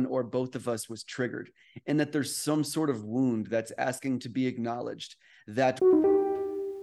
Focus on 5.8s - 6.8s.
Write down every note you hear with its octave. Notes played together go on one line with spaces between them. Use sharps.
F#4
D#4
G4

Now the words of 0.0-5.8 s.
or both of us was triggered and that there's some sort of wound that's asking to be acknowledged that